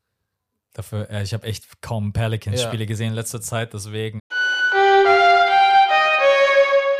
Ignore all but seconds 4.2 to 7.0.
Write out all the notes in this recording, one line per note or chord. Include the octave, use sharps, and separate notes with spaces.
F#6
G4
F5
G5
D#5
C#5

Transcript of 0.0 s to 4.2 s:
Dafür, äh, ich habe echt kaum Pelicans-Spiele gesehen in letzter Zeit, deswegen.